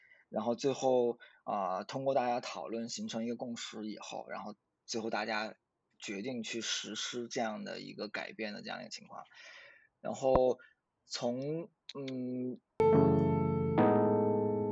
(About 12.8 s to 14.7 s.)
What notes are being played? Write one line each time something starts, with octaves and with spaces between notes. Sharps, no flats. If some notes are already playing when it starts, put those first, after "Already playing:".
Already playing: F#2 C#3 E3 A3 A4
F#2 C#3 E3 A3
A2 G#3 B3 D#4 G#4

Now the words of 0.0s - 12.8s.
然后最后啊通过大家讨论形成一个共识以后，然后最后大家决定去实施这样的一个改变的这样一个情况。然后从嗯